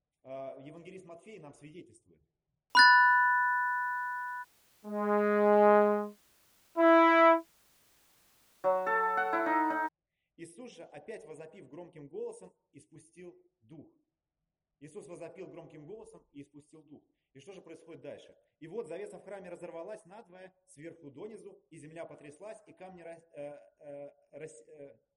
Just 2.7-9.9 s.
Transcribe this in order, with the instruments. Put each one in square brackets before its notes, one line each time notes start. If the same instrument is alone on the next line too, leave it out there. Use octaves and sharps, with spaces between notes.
[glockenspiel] B5 F#6 A6
[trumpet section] G#3
E4
[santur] F#3
A4
F#5
E4
D#4
D#4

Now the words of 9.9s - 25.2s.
Иисус же, опять возопив громким голосом, испустил дух. Иисус возопил громким голосом и испустил дух. И что же происходит дальше? И вот завеса в храме разорвалась надвое, сверху донизу, и земля потряслась, и камни рас, э, э, рас, э,